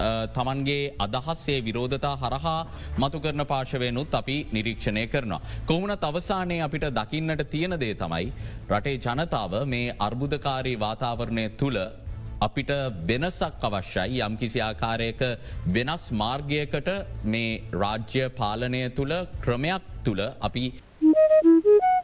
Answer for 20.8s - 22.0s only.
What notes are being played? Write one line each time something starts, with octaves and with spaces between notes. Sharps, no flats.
D#4
D#5
D#5
E4
G#4
F#5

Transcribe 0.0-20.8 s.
තමන්ගේ අදහස්සේ විරෝධතා හරහා මතු කරන පාශවයනුත් අපි නිරීක්ෂණය කරනවා. කොහුණත් අවසානයේ අපිට දකින්නට තියෙන දේ තමයි රටේ ජනතාව මේ අර්බුදකාරී වාතාවරණය තුළ අපිට වෙනසක් අවශ්‍යයි යම් කිසි ආකාරයක වෙනස් මාර්ගයකට මේ රාජ්‍ය පාලනය තුළ ක්‍රමයක් තුළ අපි